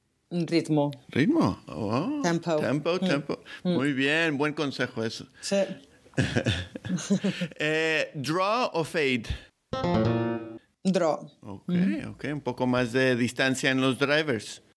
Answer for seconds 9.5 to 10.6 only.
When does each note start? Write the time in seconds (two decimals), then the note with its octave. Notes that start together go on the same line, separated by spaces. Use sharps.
9.73 C4
9.84 F3
9.94 A2
10.05 A#2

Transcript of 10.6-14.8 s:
Draw. Ok, ok. Un poco más de distancia en los drivers.